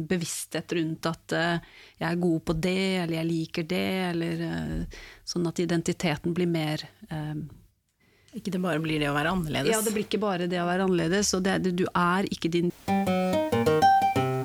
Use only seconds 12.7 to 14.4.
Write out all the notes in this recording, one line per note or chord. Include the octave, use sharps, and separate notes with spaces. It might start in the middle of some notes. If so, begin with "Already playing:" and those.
G3
F#3
D#4
A#2
D#3
G5
G5
C3